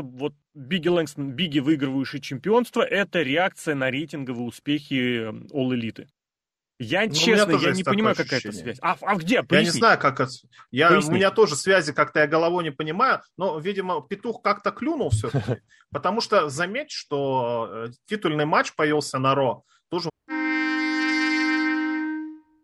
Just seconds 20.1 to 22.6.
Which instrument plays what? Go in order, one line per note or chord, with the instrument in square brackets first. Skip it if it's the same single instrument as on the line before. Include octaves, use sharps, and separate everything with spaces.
[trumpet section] C4 [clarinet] D#4